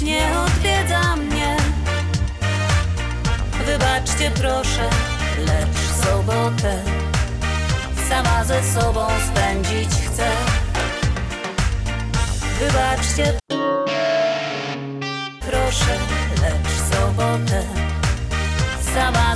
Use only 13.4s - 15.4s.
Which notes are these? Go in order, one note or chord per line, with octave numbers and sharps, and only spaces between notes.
D3 F3 C#4 D#4 A#5
D3 A#3 E5
C#3
G4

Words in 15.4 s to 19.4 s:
proszę, lecz sobotę sama